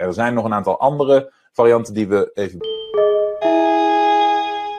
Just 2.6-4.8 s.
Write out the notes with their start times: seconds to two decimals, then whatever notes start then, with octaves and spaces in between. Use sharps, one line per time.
2.61 A4 G7
2.94 G#4 D#5
3.42 E4 G#4 E5